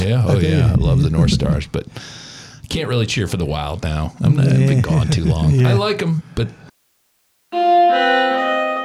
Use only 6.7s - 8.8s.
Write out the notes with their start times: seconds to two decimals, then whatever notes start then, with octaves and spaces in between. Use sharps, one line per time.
7.52 F4
7.91 C4 B4
8.36 D#5